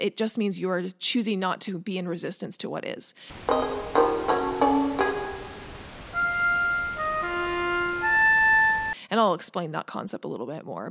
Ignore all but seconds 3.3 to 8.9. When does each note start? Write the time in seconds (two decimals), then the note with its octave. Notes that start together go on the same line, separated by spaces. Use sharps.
3.49 C4 D#5
3.62 G#4
3.95 D#3 F3 G3
4.28 F#3 A3 C#4
4.61 C#4 A4 D5
4.99 G4 G#4
6.14 F5
6.98 D#5
7.23 F4
8.03 A5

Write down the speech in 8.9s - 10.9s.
And I'll explain that concept a little bit more.